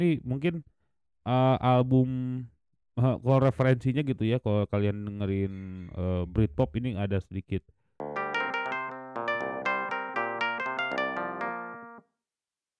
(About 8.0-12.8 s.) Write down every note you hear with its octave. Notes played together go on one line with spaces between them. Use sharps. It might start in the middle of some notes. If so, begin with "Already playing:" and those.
Already playing: D2
G3 G4
A#4
C4
A#4
C3
C5
C4
A#2
D5
C2
G3 C5
C4 A#4
A#2 G4
A#3 A#4
C5
C3
F5
C2
D5
F3
A#3